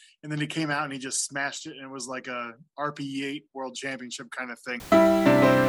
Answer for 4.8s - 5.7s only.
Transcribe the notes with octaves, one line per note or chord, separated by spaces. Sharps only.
G3 E4 E5
C3 D4 D5
C4 C5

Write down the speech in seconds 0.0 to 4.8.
and then he came out and he just smashed it, and it was like a RPE8 World Championship kind of thing.